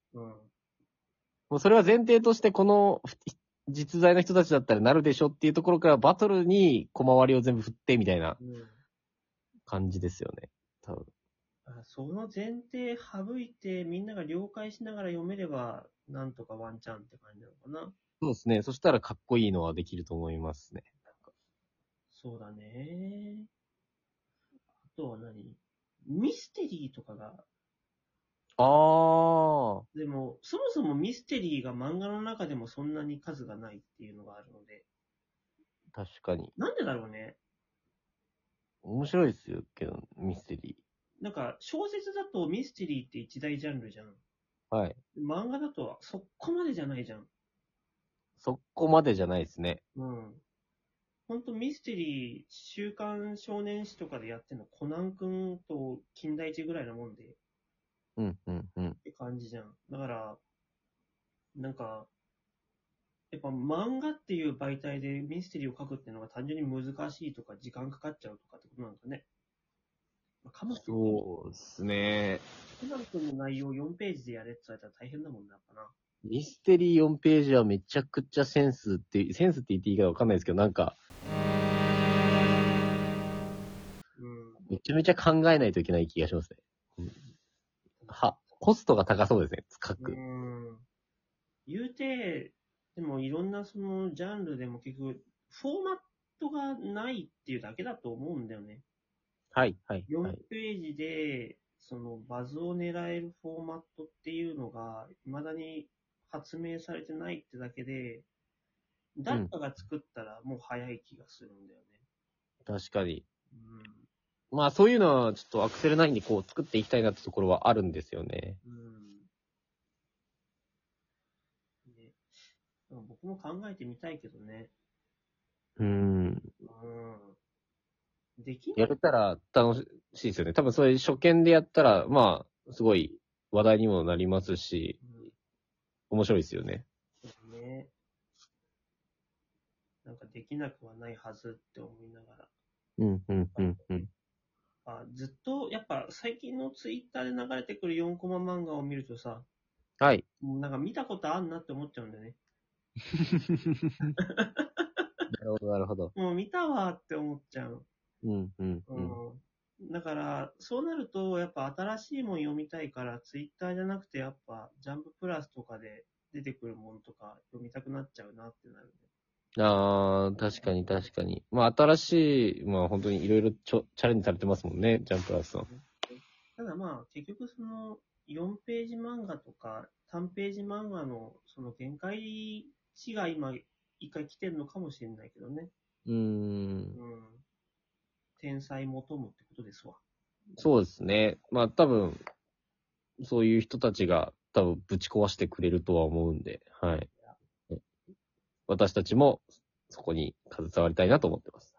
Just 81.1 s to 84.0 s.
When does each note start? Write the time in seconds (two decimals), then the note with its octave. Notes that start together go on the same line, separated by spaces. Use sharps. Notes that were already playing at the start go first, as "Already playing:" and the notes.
81.25 G#2 D#3 G3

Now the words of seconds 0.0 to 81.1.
うん。もうそれは前提として、このふ実在の人たちだったらなるでしょっていうところからバトルに小回りを全部振ってみたいなうん。感じですよね。多分。あその前提省いて、みんなが了解しながら読めれば、なんとかワンチャンって感じなのかな。そうですね。そしたらかっこいいのはできると思いますね。そうだね。あとは何？ミステリーとかが、あー。でも、そもそもミステリーが漫画の中でもそんなに数がないっていうのがあるので、確かに。なんでだろうね。面白いですよ、けど、ミステリなんか、小説だとミステリーって一大ジャンルじゃん。ー。はい。漫画だとそこまでじゃないじゃん。そこまでじゃないですね。うん。ほんとミステリー、週刊少年誌とかでやってんのコナン君と金田一ぐらいなもんで、うん、うん、うん。って感じじゃん。だから、なんか、やっぱ漫画っていう媒体でミステリーを書くっていうのが単純に難しいとか時間かかっちゃうとかってことなんかね。まあ、かもしれない。そうですね。コナン君の内容を4ページでやれって言われたら大変だもんな、やっぱな。ミステリー4ページはめちゃくちゃセンスって、センスって言っていいかわかんないですけど、なんか、